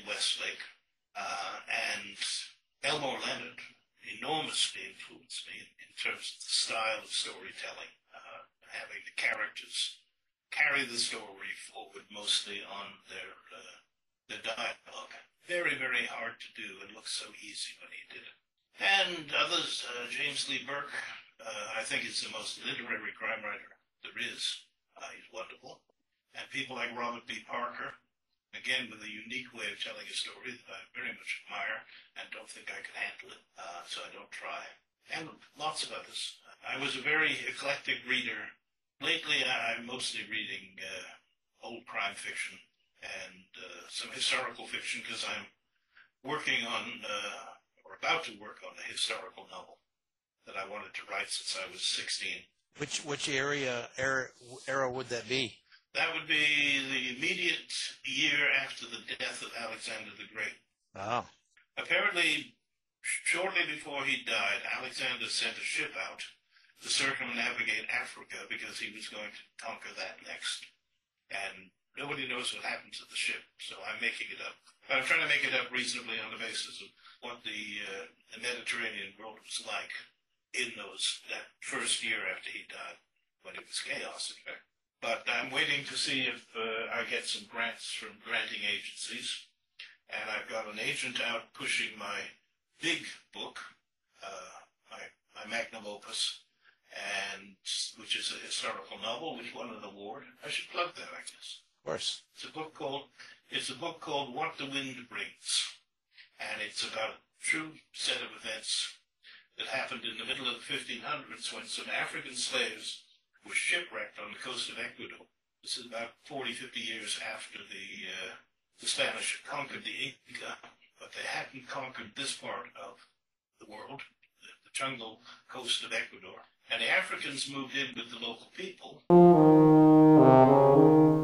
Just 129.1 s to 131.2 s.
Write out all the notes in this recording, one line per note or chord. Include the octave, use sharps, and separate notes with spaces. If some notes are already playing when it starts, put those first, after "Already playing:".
Already playing: F3
D#3
C3
C#3
D#3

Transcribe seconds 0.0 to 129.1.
Westlake, uh, and Elmore Leonard enormously influenced me in, in terms of the style of storytelling, uh, having the characters carry the story forward mostly on their uh, their dialogue. Very, very hard to do and looked so easy when he did it. And others, uh, James Lee Burke, uh, I think is the most literary crime writer there is. Uh, he's wonderful. And people like Robert B. Parker, again with a unique way of telling a story that I very much admire and don't think I could handle it, uh, so I don't try. And lots of others. I was a very eclectic reader. Lately, I'm mostly reading uh, old crime fiction and uh, some historical fiction because I'm working on, uh, or about to work on a historical novel that I wanted to write since I was 16. Which which area era, era would that be? That would be the immediate year after the death of Alexander the Great. Oh, Apparently, shortly before he died, Alexander sent a ship out to circumnavigate Africa because he was going to conquer that next. And nobody knows what happened to the ship, so I'm making it up. I'm trying to make it up reasonably on the basis of what the, uh, the Mediterranean world was like in those that first year after he died, when it was chaos, in fact. But I'm waiting to see if uh, I get some grants from granting agencies and I've got an agent out pushing my big book, uh, my, my magnum opus, and which is a historical novel which won an award. I should plug that, I guess. of course. It's a book called it's a book called What the Wind Brings, and it's about a true set of events that happened in the middle of the 1500s when some African slaves were shipwrecked on the coast of Ecuador. This is about 40, 50 years after the uh, the Spanish conquered the Inca, but they hadn't conquered this part of the world, the, the jungle coast of Ecuador. And the Africans moved in with the local people